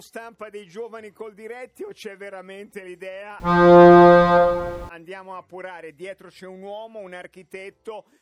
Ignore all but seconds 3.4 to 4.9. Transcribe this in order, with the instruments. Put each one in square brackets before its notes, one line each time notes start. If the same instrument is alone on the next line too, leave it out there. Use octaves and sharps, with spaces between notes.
[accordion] F3